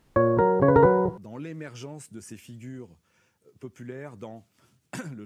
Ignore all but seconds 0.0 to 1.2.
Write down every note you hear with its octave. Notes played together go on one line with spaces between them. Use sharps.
A#2 C#5
F#3 A#4
C#3 C#5
B4
A#4
F#3 B4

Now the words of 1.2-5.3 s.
dans l'émergence de ces figures populaires dans le